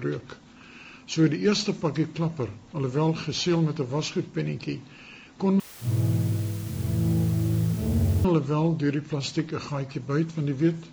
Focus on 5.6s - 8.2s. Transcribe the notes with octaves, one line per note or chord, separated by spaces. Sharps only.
G#2 B2 E3
F1 A2 E3
F#1 D#2 A2 A3